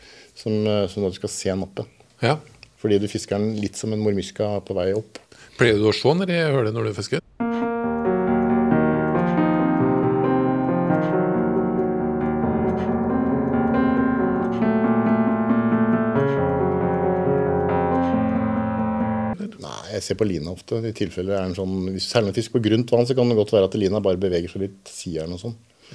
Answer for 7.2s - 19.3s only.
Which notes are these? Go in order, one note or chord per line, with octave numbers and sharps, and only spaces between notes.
A#3
A#3
D#2
F#3
D#2
D#2
D#3
D#2
F3
D#4
C4
C3
C3
C4
C3
F3
D#3
F#3
D#2
F#3
F#3
D#2
D#2
F1
F#3
D#2
C4
C#3
D#2
C4
C4
F#3
A#2
A3
A#2
A3
A#2
A#2
A3
A3
C#3
F2
F#3
F2
F#3
C#3
F2
F2
C4
A2
A2
A2
A2
A2